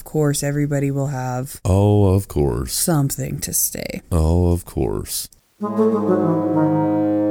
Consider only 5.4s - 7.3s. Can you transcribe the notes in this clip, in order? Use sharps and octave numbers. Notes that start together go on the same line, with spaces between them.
A2 G#3
A3
G#2 G#3
F#3
E3
D#3